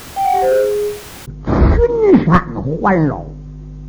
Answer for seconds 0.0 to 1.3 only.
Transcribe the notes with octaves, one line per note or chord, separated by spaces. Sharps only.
G5
F#5
G4
C5
G#4